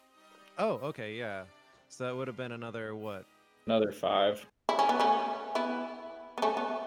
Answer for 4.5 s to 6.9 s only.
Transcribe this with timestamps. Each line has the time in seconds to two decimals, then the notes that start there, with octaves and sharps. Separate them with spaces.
4.69 E4
4.79 C#4
4.89 B3
5.00 A3 C#4
5.55 B3 E4
6.38 B3
6.42 A3 C#4
6.57 B3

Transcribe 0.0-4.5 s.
Oh, okay, yeah. So that would have been another what? Another five.